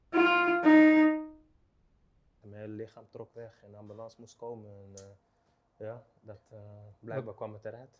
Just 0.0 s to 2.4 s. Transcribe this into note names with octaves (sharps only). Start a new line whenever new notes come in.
F4
D#4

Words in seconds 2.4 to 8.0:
En mijn hele lichaam trok weg en de ambulance moest komen. En, eh, ja, dat, eh, blijkbaar kwam het eruit.